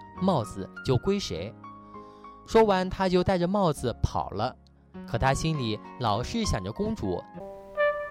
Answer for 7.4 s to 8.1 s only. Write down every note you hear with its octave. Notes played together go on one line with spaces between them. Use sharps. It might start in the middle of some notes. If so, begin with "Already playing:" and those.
Already playing: G3
D5